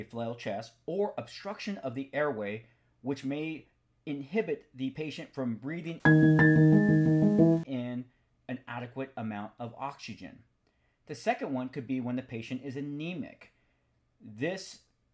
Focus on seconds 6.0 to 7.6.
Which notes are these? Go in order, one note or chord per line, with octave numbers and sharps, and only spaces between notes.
D#3 G#6
D#3
D#3 A6
D#3
G#3
D#3
D#3
G#3
E3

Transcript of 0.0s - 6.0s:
a flail chest, or obstruction of the airway, which may inhibit the patient from breathing